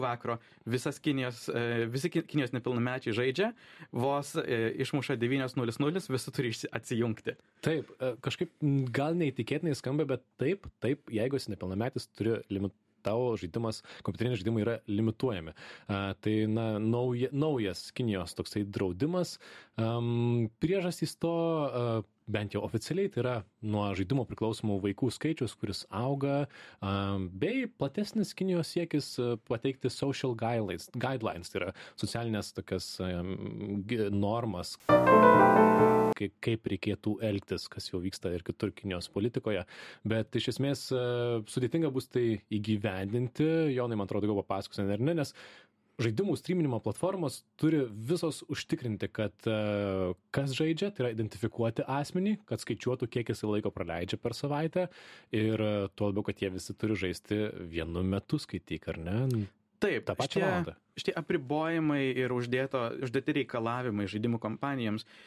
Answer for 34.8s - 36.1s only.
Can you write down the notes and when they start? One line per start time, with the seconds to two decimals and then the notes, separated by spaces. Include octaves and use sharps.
34.89 B1 D5
35.07 C5
35.12 A3
35.23 B4
35.34 B1
35.39 G4
35.56 A3 A4
35.79 B1 A4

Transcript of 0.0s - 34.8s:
vakaro visas Kinijos, e, visi Kinijos nepilnamečiai žaidžia, vos e, išmuša 9.00, visi turi atsijungti. Taip, e, kažkaip gal neįtikėtinai skamba, bet taip, taip, jeigu esi nepilnametis, turi limit tavo žaidimas, kompiuteriniai žaidimai yra limituojami. A, tai na, nauja, naujas Kinijos toksai draudimas. Um, priežastys to a, bent jau oficialiai tai yra nuo žaidimo priklausomų vaikų skaičius, kuris auga, bei platesnis Kinijos siekis pateikti social guidelines, guidelines tai yra socialinės tokias normas,